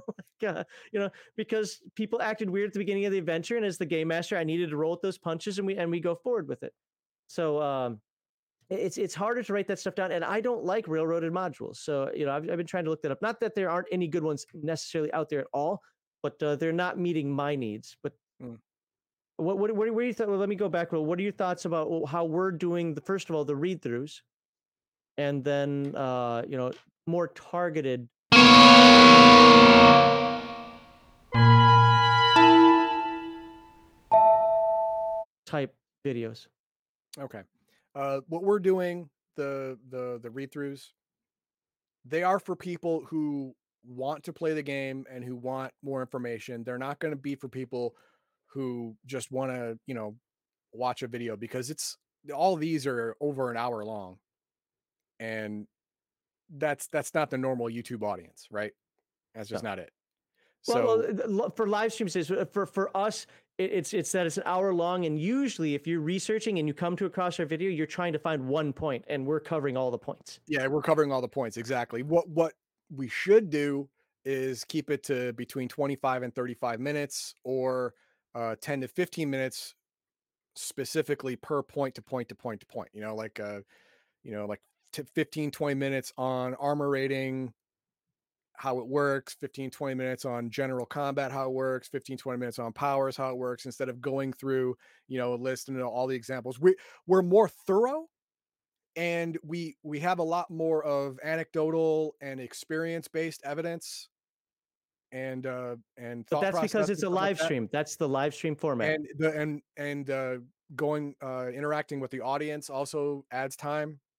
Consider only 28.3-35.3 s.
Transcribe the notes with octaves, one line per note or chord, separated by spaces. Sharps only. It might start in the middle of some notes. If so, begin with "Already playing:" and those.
A#3 B3 C#5
A#2 A#4 G#5 B5
E4 A5
E5 A5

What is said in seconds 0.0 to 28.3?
uh, you know, because people acted weird at the beginning of the adventure, and as the game master, I needed to roll with those punches, and we and we go forward with it. So um, it's it's harder to write that stuff down, and I don't like railroaded modules. So you know, I've, I've been trying to look that up. Not that there aren't any good ones necessarily out there at all, but uh, they're not meeting my needs. But Mm. what what what, what do you think? Well, let me go back. Well, what are your thoughts about how we're doing the first of all the read throughs, and then uh, you know more targeted